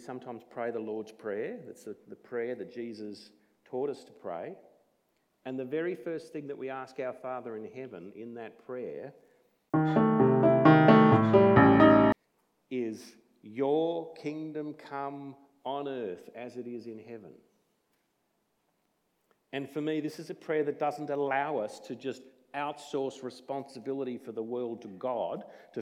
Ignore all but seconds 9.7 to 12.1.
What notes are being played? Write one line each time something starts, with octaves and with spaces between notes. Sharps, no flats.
D#3
A3
C3
E4
D#3
A3
A2
G3
A1
D#4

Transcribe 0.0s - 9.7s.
sometimes pray the Lord's Prayer. That's the, the prayer that Jesus taught us to pray. And the very first thing that we ask our Father in heaven in that prayer